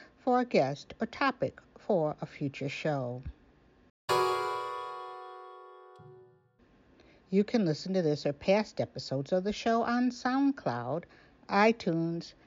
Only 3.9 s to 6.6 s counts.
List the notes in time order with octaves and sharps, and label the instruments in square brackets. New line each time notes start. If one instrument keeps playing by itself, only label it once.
[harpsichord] F#4 G#4 A#4 B4 D5